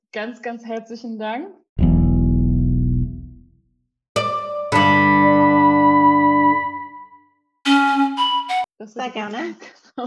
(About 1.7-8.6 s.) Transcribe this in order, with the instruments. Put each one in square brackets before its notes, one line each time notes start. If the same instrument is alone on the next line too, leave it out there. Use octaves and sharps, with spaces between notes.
[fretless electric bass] E1 B1 E2
[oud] D5
[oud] G2 D3 [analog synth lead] B5
[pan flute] C#4
B5
F#5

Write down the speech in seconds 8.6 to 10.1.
Dass Sehr gerne.